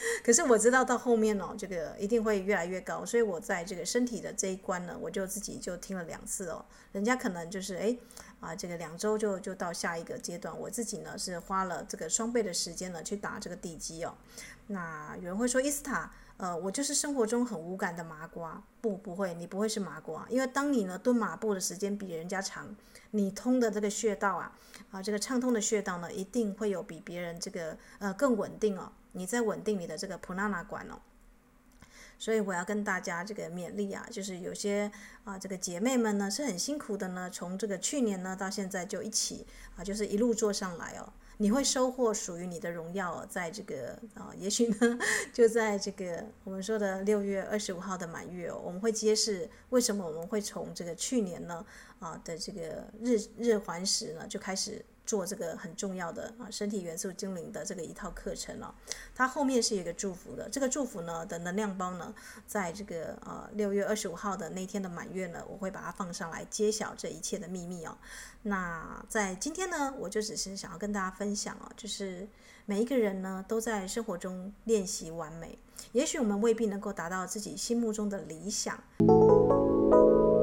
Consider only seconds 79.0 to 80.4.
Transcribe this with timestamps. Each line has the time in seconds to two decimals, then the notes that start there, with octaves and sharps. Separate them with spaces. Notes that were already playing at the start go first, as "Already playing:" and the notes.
Already playing: A2 E3 A3 C#4 E4 G#4
79.09 F#4 A4
79.21 A4
79.29 G#4 B4
79.50 A4 C#5
79.92 B4 D#5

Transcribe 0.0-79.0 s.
可是我知道到后面哦，这个一定会越来越高，所以我在这个身体的这一关呢，我就自己就听了两次哦。人家可能就是诶啊，这个两周就就到下一个阶段，我自己呢是花了这个双倍的时间呢去打这个地基哦。那有人会说伊斯塔。呃，我就是生活中很无感的麻瓜，不，不会，你不会是麻瓜，因为当你呢蹲马步的时间比人家长，你通的这个穴道啊，啊，这个畅通的穴道呢，一定会有比别人这个呃更稳定哦，你在稳定你的这个普拉纳管哦，所以我要跟大家这个勉励啊，就是有些啊这个姐妹们呢是很辛苦的呢，从这个去年呢到现在就一起啊，就是一路做上来哦。你会收获属于你的荣耀，在这个啊，也许呢，就在这个我们说的六月二十五号的满月哦，我们会揭示为什么我们会从这个去年呢啊的这个日日环食呢就开始。做这个很重要的啊，身体元素精灵的这个一套课程了，它后面是一个祝福的，这个祝福呢的能量包呢，在这个呃六月二十五号的那天的满月呢，我会把它放上来揭晓这一切的秘密哦。那在今天呢，我就只是想要跟大家分享哦，就是每一个人呢都在生活中练习完美，也许我们未必能够达到自己心目中的理想，